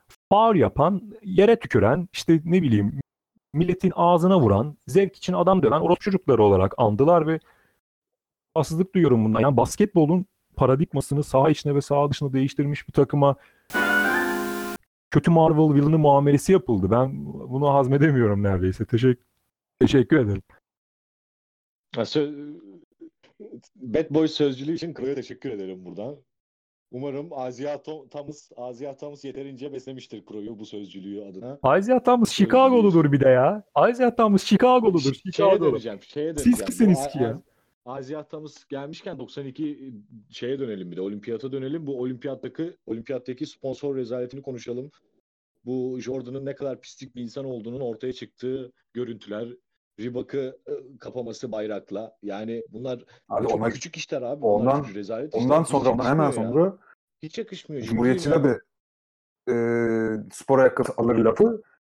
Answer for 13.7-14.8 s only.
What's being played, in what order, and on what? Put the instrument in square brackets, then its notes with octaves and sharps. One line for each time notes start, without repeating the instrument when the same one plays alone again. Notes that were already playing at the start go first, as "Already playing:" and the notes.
[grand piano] G#3 B3 D4 F#4 B4 [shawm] F#5
[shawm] F5
F#5
[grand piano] G#3 C4 F4 [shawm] G5
[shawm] A5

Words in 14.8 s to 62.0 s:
kötü Marvel villainı muamelesi yapıldı. Ben bunu hazmedemiyorum neredeyse. Teşekkür teşekkür ederim. Bad Boys sözcülüğü için Kro'ya teşekkür ederim buradan. Umarım Azia Thomas, Azia Thomas yeterince beslemiştir Kro'yu bu sözcülüğü adına. Isaiah Thomas Chicago'ludur bir de ya. Isaiah Thomas Chicago'ludur. Şeye Chicago. döneceğim, şeye Siz döneceğim. kimsiniz Bu ki ya? Az- Azia Thomas gelmişken 92 şeye dönelim bir de olimpiyata dönelim. Bu olimpiyattaki olimpiyattaki sponsor rezaletini konuşalım. Bu Jordan'ın ne kadar pislik bir insan olduğunun ortaya çıktığı görüntüler, Reebok'ı e, kapaması bayrakla. Yani bunlar Abi çok ona, küçük işler abi. ondan- bunlar rezalet ondan işler. Hiç sonra hemen yakışmıyor ya. sonra hiç yakışmıyor. Cumhuriyetçine Ciddiyim de e, spor ayakkabısı alır lafı.